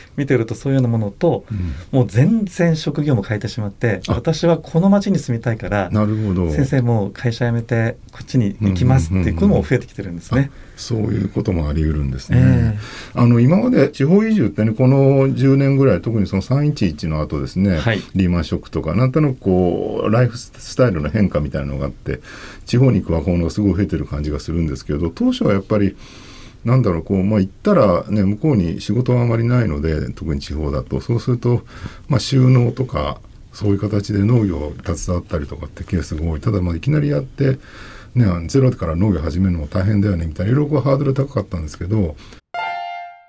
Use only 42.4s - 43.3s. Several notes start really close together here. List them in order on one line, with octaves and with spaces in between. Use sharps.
F5 A5 G5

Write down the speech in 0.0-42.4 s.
見てるとそういうようなものと、うん、もう全然職業も変えてしまって私はこの町に住みたいからなるほど。先生も会社辞めてこっちに行きますっていうことも増えてきてるんですね。そういうこともあり得るんですね。えー、あの今まで地方移住ってねこの10年ぐらい特にその311の後ですね、はい、リーマンショックとかなんとなくこうライフスタイルの変化みたいなのがあって 地方に行く若者がすごい増えてる感じがするんですけど当初はやっぱりなんだろうこう、まあ、行ったら、ね、向こうに仕事はあまりないので特に地方だと。そうすると、まあ、収納とかそういう形で農業を携わったりとかってケースが多い。ただまあいきなりやってね、ゼロから農業始めるのも大変だよねみたいな。いろいろハードル高かったんですけど